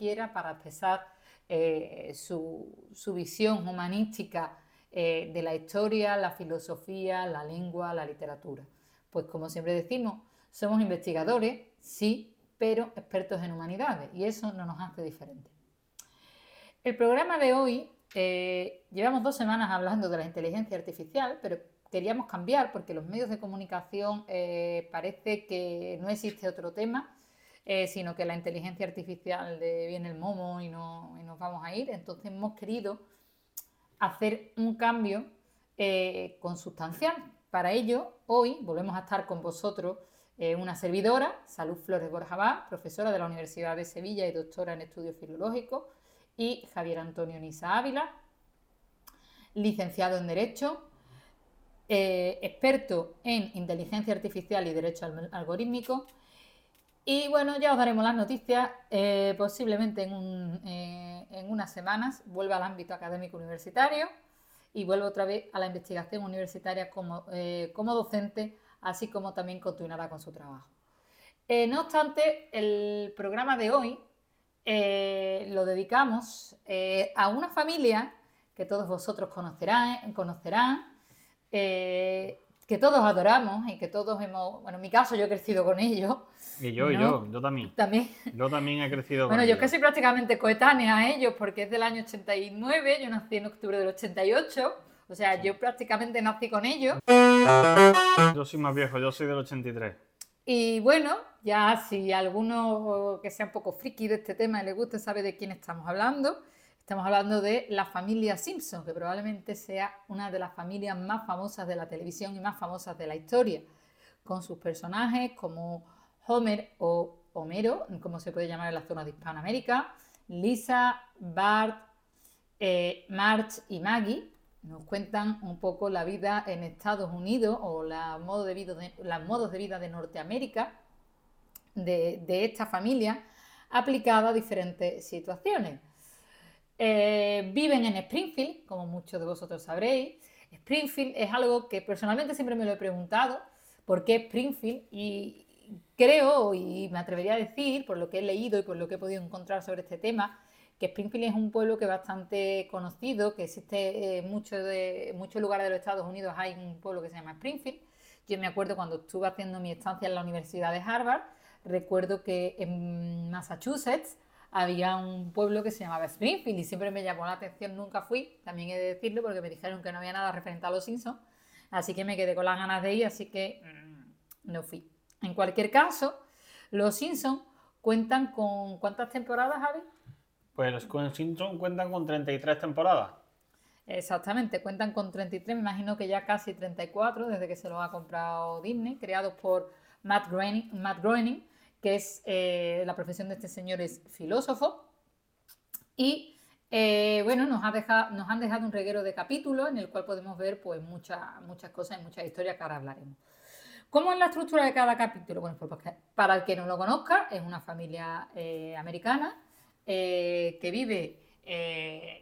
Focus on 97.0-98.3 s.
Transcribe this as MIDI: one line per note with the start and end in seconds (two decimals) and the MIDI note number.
97.09 97.41 59
97.45 97.62 48
97.63 97.74 52
97.76 97.88 55
97.94 98.17 66
98.18 98.27 52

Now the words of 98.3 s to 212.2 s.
Yo soy más viejo, yo soy del 83. Y bueno, ya si alguno que sea un poco friki de este tema y le guste sabe de quién estamos hablando. Estamos hablando de la familia Simpson, que probablemente sea una de las familias más famosas de la televisión y más famosas de la historia, con sus personajes como Homer o Homero, como se puede llamar en la zona de Hispanoamérica, Lisa, Bart, eh, Marge y Maggie, nos cuentan un poco la vida en Estados Unidos o de los modos de vida de Norteamérica de, esta familia aplicada a diferentes situaciones. Eh, viven en Springfield, como muchos de vosotros sabréis. Springfield es algo que personalmente siempre me lo he preguntado, ¿por qué Springfield? Y creo, y me atrevería a decir, por lo que he leído y por lo que he podido encontrar sobre este tema, que Springfield es un pueblo que es bastante conocido, que existe en muchos de, muchos lugares de los Estados Unidos, hay un pueblo que se llama Springfield. Yo me acuerdo cuando estuve haciendo mi estancia en la Universidad de Harvard, recuerdo que en Massachusetts había un pueblo que se llamaba Springfield y siempre me llamó la atención, nunca fui, también he de decirlo porque me dijeron que no había nada referente a los Simpsons, así que me quedé con las ganas de ir, así que mm, no fui. En cualquier caso, los Simpsons cuentan con ¿cuántas temporadas, Javi? Pues los Simpsons cuentan con 33 temporadas. Exactamente, cuentan con 33, me imagino que ya casi 34 desde que se los ha comprado Disney, creados por Matt Groening, Matt Groening que es eh, la profesión de este señor es filósofo. Y eh, bueno, nos, ha dejado, nos han dejado un reguero de capítulos en el cual podemos ver pues muchas, muchas cosas y muchas historias que ahora hablaremos. ¿Cómo es la estructura de cada capítulo? Bueno, pues para el que no lo conozca, es una familia eh, americana eh, que vive eh,